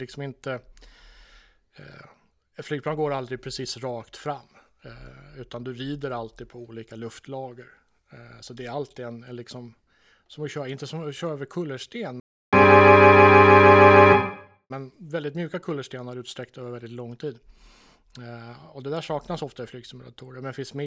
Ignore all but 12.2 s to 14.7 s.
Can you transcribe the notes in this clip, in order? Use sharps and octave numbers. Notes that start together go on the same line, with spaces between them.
G2 G3 C4 G#4 D5 G#5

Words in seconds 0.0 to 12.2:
liksom inte... Eh, flygplan går aldrig precis rakt fram. Eh, utan du rider alltid på olika luftlager. Eh, så det är alltid en, en liksom, som att köra, inte som att köra över kullersten,